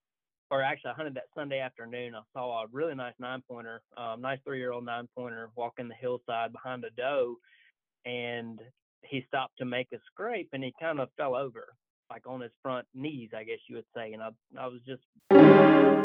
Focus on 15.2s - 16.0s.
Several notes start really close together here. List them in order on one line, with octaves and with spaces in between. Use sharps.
G3 C#4 D#3 G#3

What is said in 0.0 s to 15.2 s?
or actually I hunted that Sunday afternoon. I saw a really nice nine pointer, um, nice three year old nine pointer walking the hillside behind a doe, and he stopped to make a scrape and he kind of fell over like on his front knees, I guess you would say. And I I was just